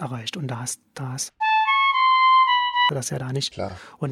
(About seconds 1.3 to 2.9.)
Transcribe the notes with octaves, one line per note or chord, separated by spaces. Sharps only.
A5
C#6
C6
B5
B5